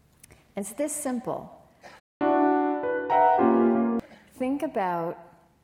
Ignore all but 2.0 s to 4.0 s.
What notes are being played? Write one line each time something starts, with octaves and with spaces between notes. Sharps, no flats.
D4 E4 F#4
B4
B4 E5 F#5 G5 A#5
A#3 C#4 F4 G4
A#3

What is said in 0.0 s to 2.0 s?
It's this simple.